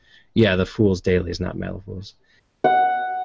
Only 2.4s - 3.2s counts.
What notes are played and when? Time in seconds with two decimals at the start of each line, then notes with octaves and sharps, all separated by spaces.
2.64 F#5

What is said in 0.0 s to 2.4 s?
Yeah, the Fools Dailies, not Malafools.